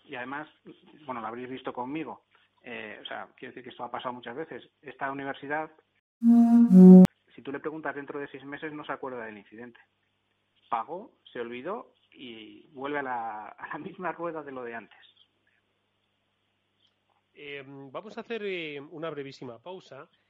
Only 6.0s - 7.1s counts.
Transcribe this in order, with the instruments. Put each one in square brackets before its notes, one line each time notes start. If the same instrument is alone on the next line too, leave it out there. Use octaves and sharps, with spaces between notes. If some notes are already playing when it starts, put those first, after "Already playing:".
[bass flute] A#3
F#3